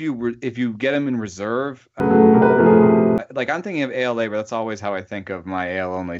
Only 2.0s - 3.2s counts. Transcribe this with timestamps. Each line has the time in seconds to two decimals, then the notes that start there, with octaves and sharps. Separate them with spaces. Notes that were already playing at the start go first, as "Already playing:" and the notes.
Already playing: C#3 F#3 A3 B4
2.10 F#3 A3
2.34 C3 A#4
2.42 B4
2.49 A#4
2.58 F3 A3
2.66 G#4
2.82 C3